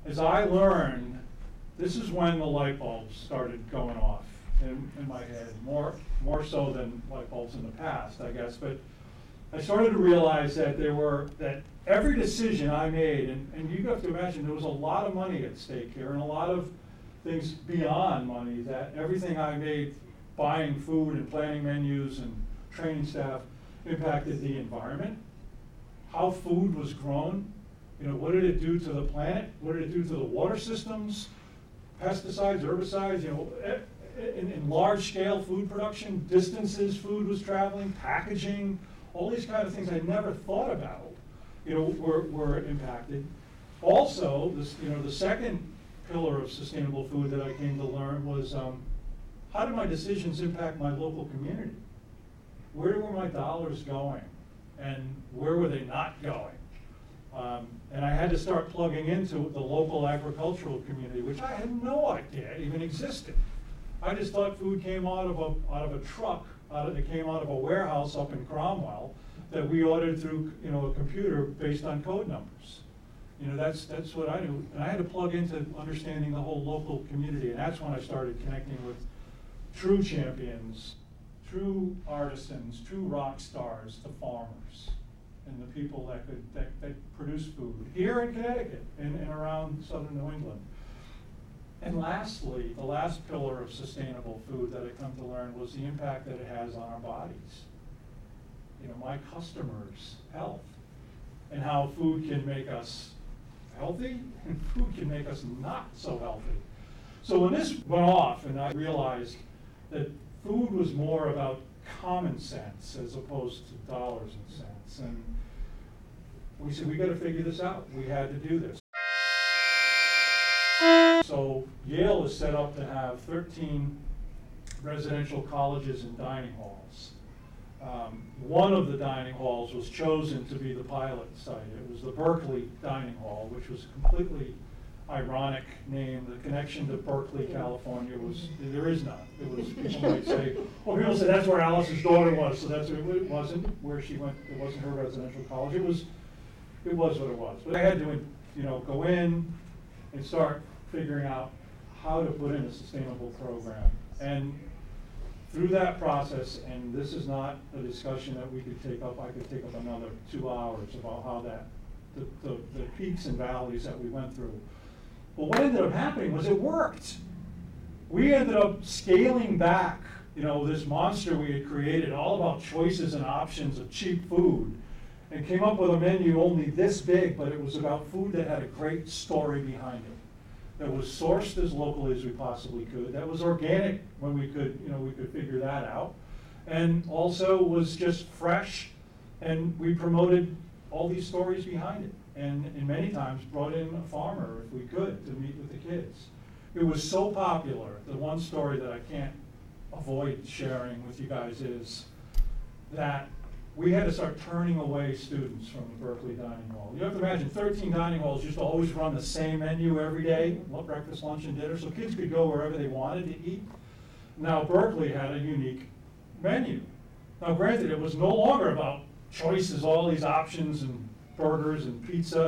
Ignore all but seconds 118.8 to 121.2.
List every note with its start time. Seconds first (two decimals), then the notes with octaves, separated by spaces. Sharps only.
118.96 C5 D#5 F5
119.59 D7
120.81 E4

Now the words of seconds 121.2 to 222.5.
So Yale is set up to have thirteen residential colleges and dining halls. Um, One of the dining halls was chosen to be the pilot site. It was the Berkeley Dining Hall, which was completely ironic name. The connection to Berkeley, California was, there is none. It was, people might say, well, people say that's where Alice's daughter was, so that's, it wasn't where she went, it wasn't her residential college. It was, it was what it was. But I had to, you know, go in and start figuring out how to put in a sustainable program. And through that process, and this is not a discussion that we could take up, I could take up another two hours about how that, the, the, the peaks and valleys that we went through. But what ended up happening was it worked. We ended up scaling back, you know, this monster we had created, all about choices and options of cheap food, and came up with a menu only this big, but it was about food that had a great story behind it that was sourced as locally as we possibly could, that was organic when we could, you know, we could figure that out, and also was just fresh, and we promoted all these stories behind it, and, and many times brought in a farmer if we could to meet with the kids. It was so popular, the one story that I can't avoid sharing with you guys is that we had to start turning away students from the Berkeley Dining Hall. You have to imagine, 13 dining halls used to always run the same menu every day, breakfast, lunch, and dinner, so kids could go wherever they wanted to eat. Now Berkeley had a unique menu. Now granted, it was no longer about choices, all these options and burgers and pizza